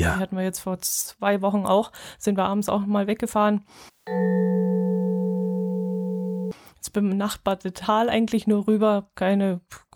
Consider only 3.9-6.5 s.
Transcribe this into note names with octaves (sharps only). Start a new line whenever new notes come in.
F#3 A4 B4 A5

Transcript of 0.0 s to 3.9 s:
Ja. Die hatten wir jetzt vor zwei Wochen auch, sind wir abends auch mal weggefahren.